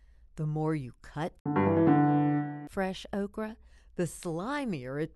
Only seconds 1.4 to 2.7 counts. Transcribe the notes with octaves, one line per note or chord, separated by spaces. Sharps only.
D3
G2
E3
E3
D3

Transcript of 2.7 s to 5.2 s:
fresh okra, the slimier it